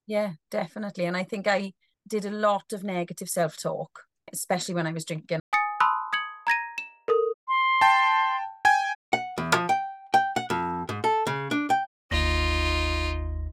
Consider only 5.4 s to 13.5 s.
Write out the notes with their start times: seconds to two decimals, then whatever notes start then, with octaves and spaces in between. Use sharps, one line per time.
5.53 G#5 D#6 A6 C#7
5.80 A5 B5 C6 D#6 E6 F#6
6.13 D#6 G#6 C#7 F#7
6.47 A#5 G#6 A#6 D#7
6.78 E7
7.08 A4 A#4 D#6
7.48 C6
7.81 G5 A5
8.65 G5 G#5 G#6
9.13 F#5
9.38 E2
9.54 F3
9.69 G5
10.14 G5
10.36 F#5
10.50 F2
10.89 G#2
11.04 A4
11.27 C#3
11.51 D4
11.70 G5
12.11 G1 D#2 D#4 F4 A#6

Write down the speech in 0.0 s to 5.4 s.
Yeah definitely. And i think i did a lot of negative self-talk especially when i was drinking.